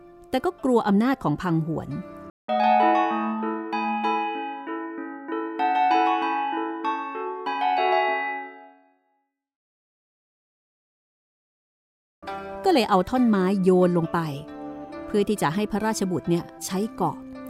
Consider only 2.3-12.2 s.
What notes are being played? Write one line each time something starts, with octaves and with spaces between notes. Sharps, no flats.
A3 D#5 F#5
G#5
F#5 A5
E4 A4 G#5 B5
A5 C#6
A3
E4 A4
A3 G#5 B5
E4 A4 G#5 B5
C#4
E4 A4
C#4
E4 A4
C#4 F#5 A5
F#5 A5
E4 A4 G#5 B5
A5 C#6
C#4 G#5 B5
E4 A4
C#4 A5 C#6
F#4 A4
C#4 G#5 B5
F#5 A5
F#4 A4 E5 G#5
E5 G#5
C#4